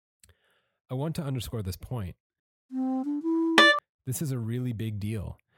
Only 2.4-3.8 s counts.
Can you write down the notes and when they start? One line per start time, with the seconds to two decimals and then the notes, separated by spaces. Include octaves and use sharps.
2.71 C4
3.05 D4
3.23 E4
3.58 D5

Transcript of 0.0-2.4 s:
I want to underscore this point.